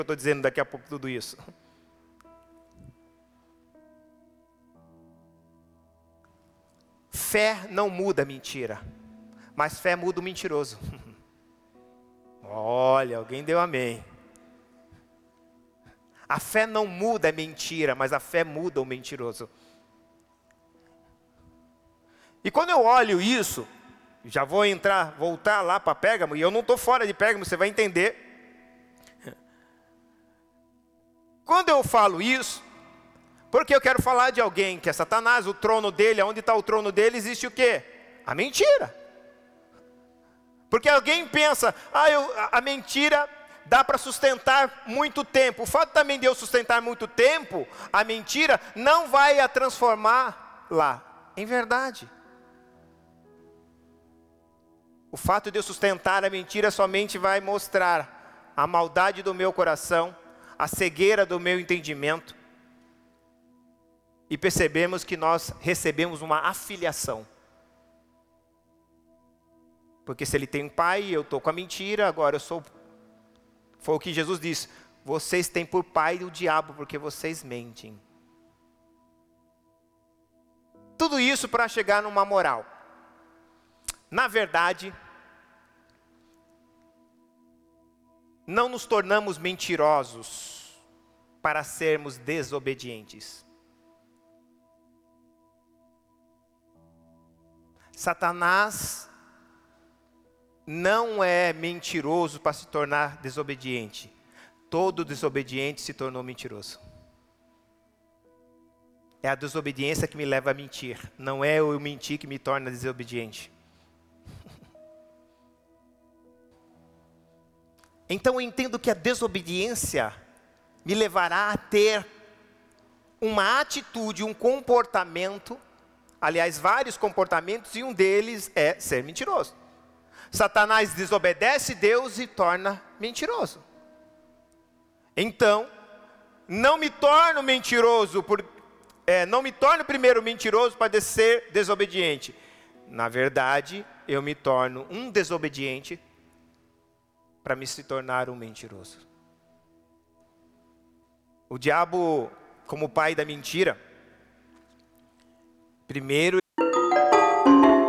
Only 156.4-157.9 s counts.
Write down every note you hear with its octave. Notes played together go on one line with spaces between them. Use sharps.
E4 B4
F4 D#6
D5 F#5
E4 G4 G#4 F5 A5 D#6
C#4 F#4 C5 C6
D#4 F4 G4 E5